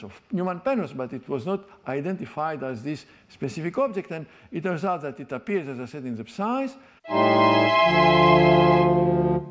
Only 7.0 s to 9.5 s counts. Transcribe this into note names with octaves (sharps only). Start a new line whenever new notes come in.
A2 G3 D#4 E5 G#5 C6
D2 F3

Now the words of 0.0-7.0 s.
of Newman-Penrose, but it was not identified as this specific object. And it turns out that it appears, as I said, in the psi's.